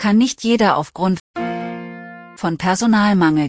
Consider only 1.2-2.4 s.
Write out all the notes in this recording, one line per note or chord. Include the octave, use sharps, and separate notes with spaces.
F3 A#3 F4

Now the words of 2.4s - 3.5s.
von Personalmangel